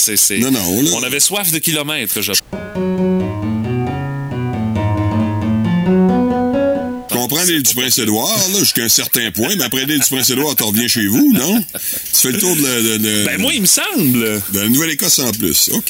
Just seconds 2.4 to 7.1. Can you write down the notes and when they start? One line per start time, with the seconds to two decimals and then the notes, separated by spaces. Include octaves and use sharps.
2.53 G#3
2.75 F#3
2.98 F#3
3.20 G#2
3.42 A2
3.64 B2
3.87 C#3
4.31 B2
4.53 A2
4.75 G#2
4.97 G#2
5.11 A2
5.20 G#2
5.41 A2
5.64 F3
5.86 F#3
6.09 B3
6.30 B3
6.53 C#4
6.75 B3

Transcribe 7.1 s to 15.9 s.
comprends l'île du Prince-Édouard, là, jusqu'à un certain point, mais après l'île du Prince-Édouard, tu reviens chez vous, non? Tu fais le tour de la, de- de- Ben, moi, il me semble. de la Nouvelle-Écosse en plus. OK.